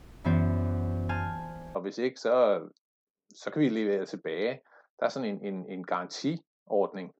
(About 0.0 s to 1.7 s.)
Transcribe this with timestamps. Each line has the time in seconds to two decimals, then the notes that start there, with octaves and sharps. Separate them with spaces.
0.24 F#2 E3 B3 F#4 C5 D5
1.09 C5 G#5 A5 F6